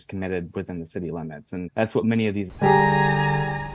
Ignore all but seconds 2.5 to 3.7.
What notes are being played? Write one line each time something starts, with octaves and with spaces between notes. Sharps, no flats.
D3 G3 G4 G#4 G#5 A#5